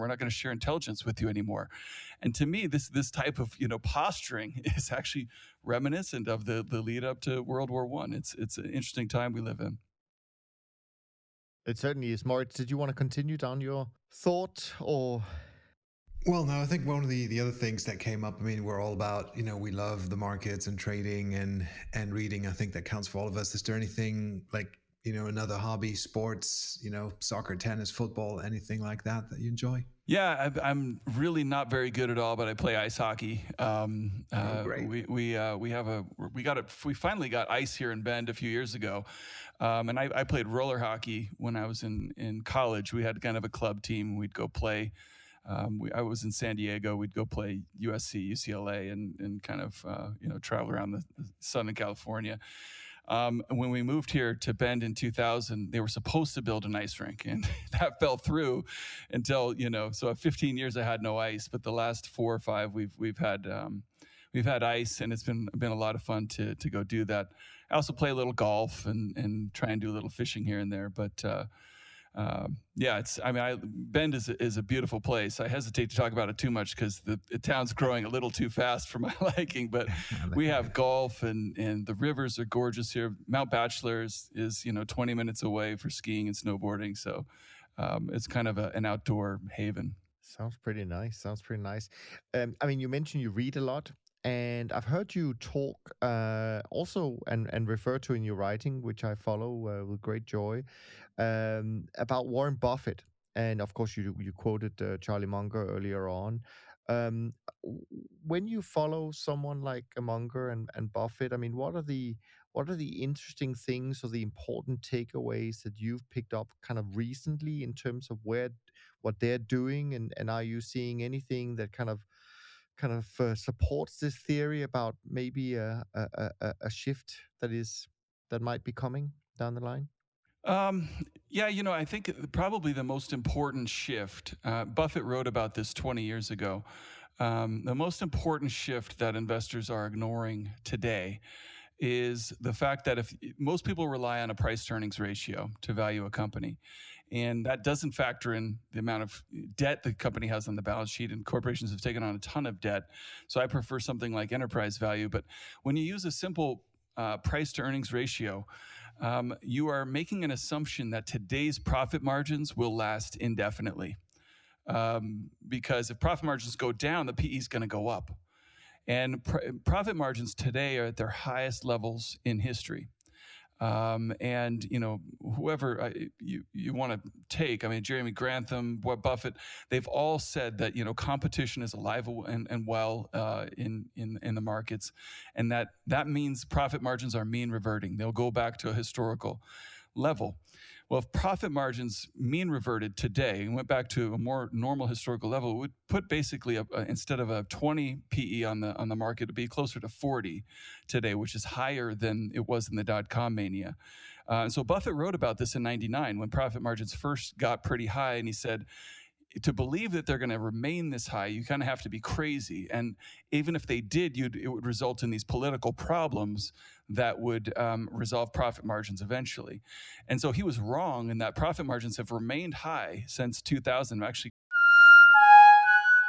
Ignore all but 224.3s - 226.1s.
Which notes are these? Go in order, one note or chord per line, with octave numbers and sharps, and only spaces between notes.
F6
G#5
F#6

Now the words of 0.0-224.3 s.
We're not going to share intelligence with you anymore. And to me, this this type of you know posturing is actually reminiscent of the the lead up to World War One. It's it's an interesting time we live in. It certainly is. Moritz, did you want to continue down your thought or? Well, no, I think one of the, the other things that came up, I mean, we're all about, you know, we love the markets and trading and, and reading. I think that counts for all of us. Is there anything like, you know, another hobby, sports, you know, soccer, tennis, football, anything like that that you enjoy? Yeah, I, am really not very good at all, but I play ice hockey. Um, oh, uh, great. We we uh, we have a we got it. We finally got ice here in Bend a few years ago, um, and I, I, played roller hockey when I was in in college. We had kind of a club team. We'd go play. Um, we, I was in San Diego. We'd go play USC, UCLA, and and kind of uh, you know travel around the, the Southern California. Um, when we moved here to Bend in 2000, they were supposed to build an ice rink, and that fell through until you know. So 15 years I had no ice, but the last four or five we've we've had um, we've had ice, and it's been been a lot of fun to to go do that. I also play a little golf and and try and do a little fishing here and there, but. Uh, um, yeah, it's. I mean, I, Bend is a, is a beautiful place. I hesitate to talk about it too much because the, the, town's growing a little too fast for my liking. But we have golf and and the rivers are gorgeous here. Mount Bachelor is, is you know 20 minutes away for skiing and snowboarding, so um, it's kind of a, an outdoor haven. Sounds pretty nice. Sounds pretty nice. Um, I mean, you mentioned you read a lot and I've heard you talk uh, also and, and refer to in your writing, which I follow uh, with great joy, um, about Warren Buffett. And of course, you you quoted uh, Charlie Munger earlier on. Um, when you follow someone like Munger and, and Buffett, I mean, what are the what are the interesting things or the important takeaways that you've picked up kind of recently in terms of where what they're doing, and and are you seeing anything that kind of kind of uh, supports this theory about maybe a, a, a, a, shift that is that might be coming down the line? Um, yeah, you know, I think probably the most important shift. Uh, Buffett wrote about this 20 years ago. Um, the most important shift that investors are ignoring today is the fact that if most people rely on a price to earnings ratio to value a company, and that doesn't factor in the amount of debt the company has on the balance sheet, and corporations have taken on a ton of debt. So I prefer something like enterprise value. But when you use a simple uh, price to earnings ratio, um, you are making an assumption that today's profit margins will last indefinitely. Um, because if profit margins go down, the PE is going to go up. And pr- profit margins today are at their highest levels in history. Um, and you know whoever uh, you you want to take, I mean Jeremy Grantham, Buffett, they've all said that you know competition is alive and, and well uh, in in in the markets, and that that means profit margins are mean reverting. They'll go back to a historical level. Well, if profit margins mean reverted today and went back to a more normal historical level, it would put basically a, a, instead of a 20 PE on the on the market, it'd be closer to 40 today, which is higher than it was in the dot com mania. Uh, and so Buffett wrote about this in '99 when profit margins first got pretty high, and he said to believe that they're going to remain this high, you kind of have to be crazy. And even if they did, it would result in these political problems that would um, resolve profit margins eventually. And so he was wrong in that profit margins have remained high since 2000, actually